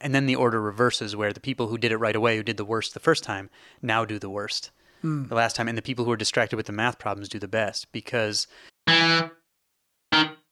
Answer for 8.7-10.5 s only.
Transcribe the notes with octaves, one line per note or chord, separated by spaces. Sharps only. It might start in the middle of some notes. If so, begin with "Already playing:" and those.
E3
D#3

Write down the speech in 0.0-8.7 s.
And then the order reverses where the people who did it right away, who did the worst the first time, now do the worst hmm. the last time. And the people who are distracted with the math problems do the best because